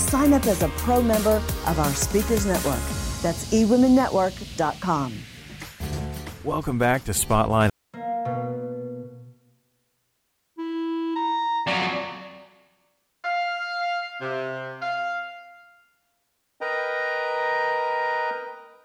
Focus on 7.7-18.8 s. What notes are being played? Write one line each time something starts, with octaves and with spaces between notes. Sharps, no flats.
A#3
B2
E4
A#5
F2 F#3 D5
F5
C3
F5
A#4 B4 D#5 G5 A#5